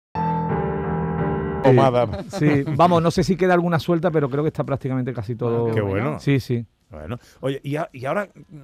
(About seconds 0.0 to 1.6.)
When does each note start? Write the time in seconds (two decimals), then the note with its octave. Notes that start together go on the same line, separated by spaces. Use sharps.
0.15 E1 A5
0.49 D2 D3 G3
0.83 E1
1.18 D2 D3 G3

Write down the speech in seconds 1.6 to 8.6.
pomada. Sí, vamos, no sé si queda alguna suelta, pero creo que está prácticamente casi todo. Ah, qué bueno. Sí, sí. Bueno, oye, y, a- y ahora,